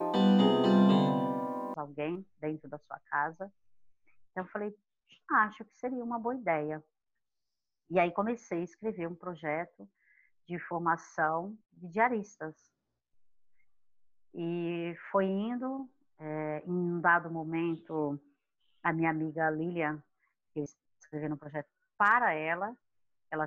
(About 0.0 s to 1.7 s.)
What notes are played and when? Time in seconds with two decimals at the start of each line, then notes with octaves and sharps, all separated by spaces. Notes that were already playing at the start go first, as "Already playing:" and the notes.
Already playing: F3 D#4 G4
0.14 G3 B3
0.39 C3 G#3
0.63 G3 F4
0.89 D3 G3